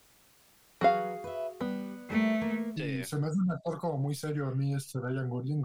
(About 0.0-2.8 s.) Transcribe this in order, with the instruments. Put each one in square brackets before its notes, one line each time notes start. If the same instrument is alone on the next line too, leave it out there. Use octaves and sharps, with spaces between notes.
[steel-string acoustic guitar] F#3 B4 [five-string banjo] F#4 G#4 F5
[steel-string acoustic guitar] B4 E5
[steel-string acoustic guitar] G3 [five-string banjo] B3
[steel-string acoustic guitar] G3 A#4 E5 [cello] A3
[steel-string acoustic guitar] A#3